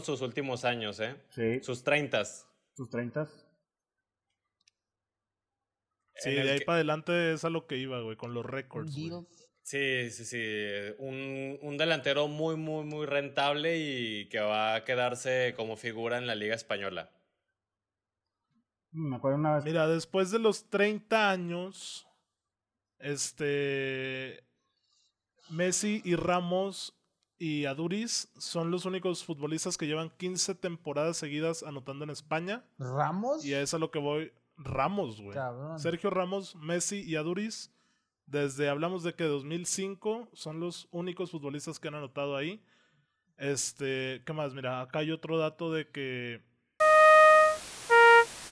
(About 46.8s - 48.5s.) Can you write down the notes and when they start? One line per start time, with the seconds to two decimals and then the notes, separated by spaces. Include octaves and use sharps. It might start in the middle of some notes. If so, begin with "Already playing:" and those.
Already playing: D#5
47.91 A#4